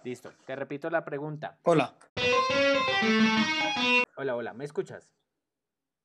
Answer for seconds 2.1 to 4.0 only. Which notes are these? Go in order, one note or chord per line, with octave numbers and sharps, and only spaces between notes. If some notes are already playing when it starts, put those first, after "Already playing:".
B3
C5
C#4
C5
G4
A3
A3
D#4
G#5
B3